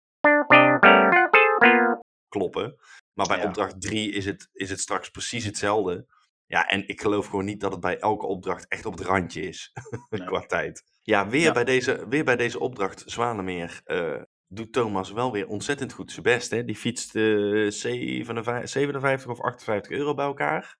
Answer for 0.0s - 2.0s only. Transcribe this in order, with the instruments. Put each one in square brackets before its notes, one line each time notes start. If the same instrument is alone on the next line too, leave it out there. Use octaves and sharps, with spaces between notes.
[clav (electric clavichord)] D4
C3 D4 G4 D#5
G3 A3 B3 C#4 A#4
F4 F#5
G#4 A4 C5 A5
A#3 B3 F4